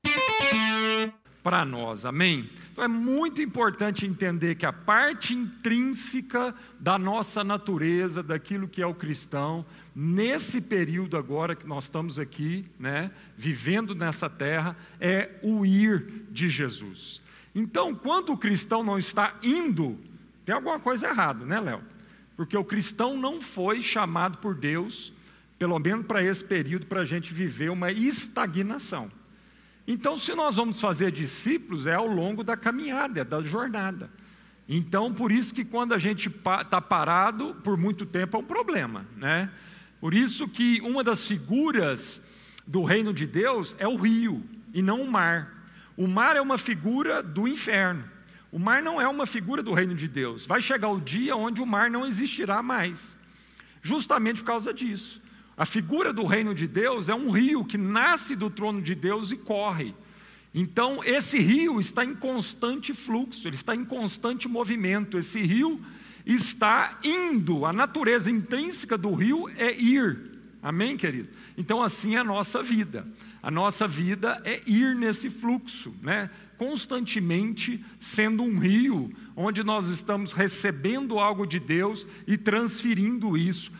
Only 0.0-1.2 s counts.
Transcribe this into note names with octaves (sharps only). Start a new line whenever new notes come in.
D4
C5
A4
C#4
A3